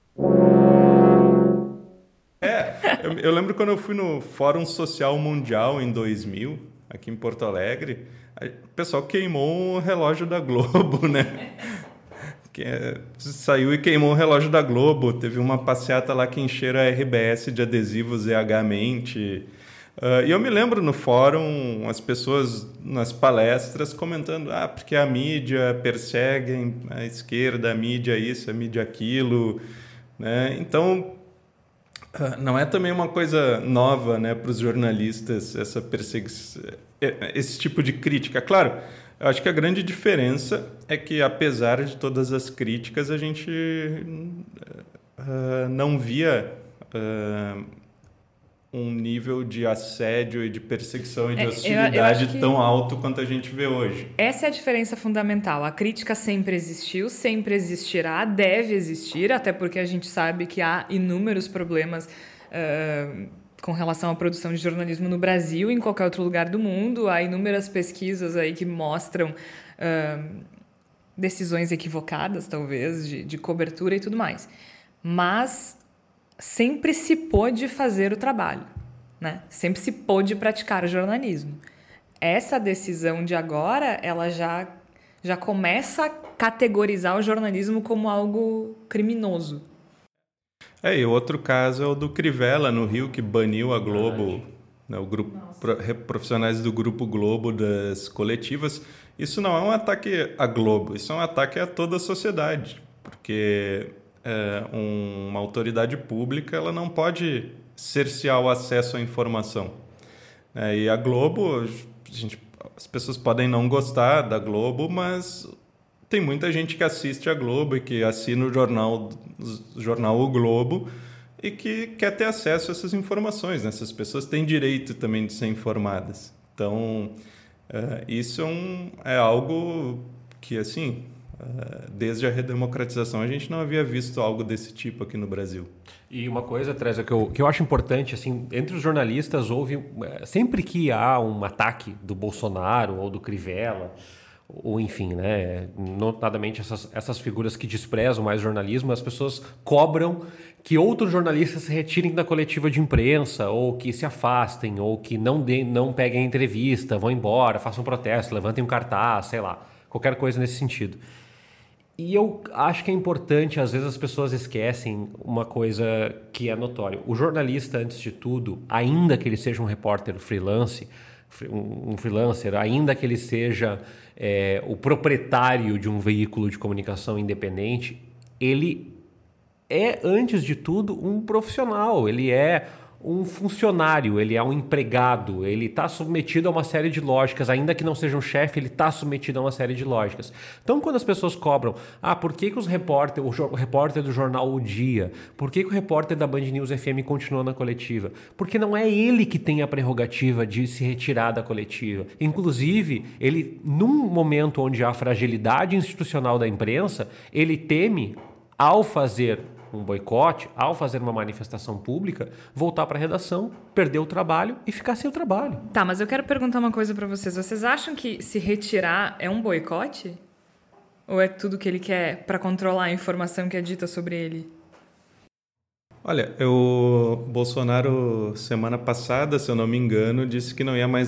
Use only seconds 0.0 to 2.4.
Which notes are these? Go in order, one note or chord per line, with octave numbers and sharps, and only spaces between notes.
C#2 C3 F#3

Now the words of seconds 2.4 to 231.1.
É, eu, eu, lembro quando eu fui no Fórum Social Mundial em 2000, aqui em Porto Alegre, o pessoal queimou o relógio da Globo, né? que é, saiu e queimou o relógio da Globo. Teve uma passeata lá que encheram a RBS de adesivos EH Mente. Uh, e eu me lembro no fórum as pessoas nas palestras comentando: ah, porque a mídia persegue a esquerda, a mídia isso, a mídia aquilo. Né? Então, uh, não é também uma coisa nova né, para os jornalistas essa perseguição, esse tipo de crítica. Claro eu acho que a grande diferença é que, apesar de todas as críticas, a gente uh, não via um nível de assédio e de perseguição e de é, hostilidade eu, eu tão alto quanto a gente vê hoje. Essa é a diferença fundamental. A crítica sempre existiu, sempre existirá, deve existir, até porque a gente sabe que há inúmeros problemas. Uh, com relação à produção de jornalismo no Brasil e em qualquer outro lugar do mundo. Há inúmeras pesquisas aí que mostram uh, decisões equivocadas, talvez, de, de cobertura e tudo mais. Mas sempre se pôde fazer o trabalho, né? Sempre se pôde praticar o jornalismo. Essa decisão de agora, ela já já começa a categorizar o jornalismo como algo criminoso. É, e outro caso é o do Crivella, no Rio, que baniu a Globo, né, o grupo profissionais do Grupo Globo das coletivas. Isso não é um ataque à Globo, isso é um ataque a toda a sociedade, porque é, um, uma autoridade pública ela não pode cercear o acesso à informação. É, e a Globo, a gente, as pessoas podem não gostar da Globo, mas tem muita gente que assiste a Globo e que assina o jornal, o jornal O Globo e que quer ter acesso a essas informações. Né? Essas pessoas têm direito também de ser informadas. Então, uh, isso é, um, é, algo que, assim, desde a redemocratização a gente não havia visto algo desse tipo aqui no Brasil. E uma coisa, Teresa, que eu, que eu acho importante, assim, entre os jornalistas houve, eh, sempre que há um ataque do Bolsonaro ou do Crivella ou enfim, né, notadamente essas, essas figuras que desprezam mais jornalismo, as pessoas cobram que outros jornalistas se retirem da coletiva de imprensa, ou que se afastem, ou que não, de, não peguem entrevista, vão embora, façam protesto, levantem um cartaz, sei lá, qualquer coisa nesse sentido. E eu acho que é importante, às vezes as pessoas esquecem uma coisa que é notório. O jornalista, antes de tudo, ainda que ele seja um repórter freelance, um freelancer, ainda que ele seja é, o proprietário de um veículo de comunicação independente, ele é, antes de tudo, um profissional, ele é um funcionário, ele é um empregado, ele está submetido a uma série de lógicas, ainda que não seja um chefe, ele está submetido a uma série de lógicas. Então, quando as pessoas cobram, ah, por que, que os repórter, o, o repórter do jornal O Dia, por que, que o repórter da Band News FM continua na coletiva? Porque não é ele que tem a prerrogativa de se retirar da coletiva. Inclusive, ele, num momento onde há fragilidade institucional da imprensa, ele teme, ao fazer um boicote, ao fazer uma manifestação pública, voltar para a redação, perder o trabalho e ficar sem o trabalho. Tá, mas eu quero perguntar uma coisa para vocês. Vocês acham que se retirar é um boicote? Ou é tudo que ele quer para controlar a informação que é dita sobre ele? Olha, o Bolsonaro, semana passada, se eu não me engano, disse que não ia mais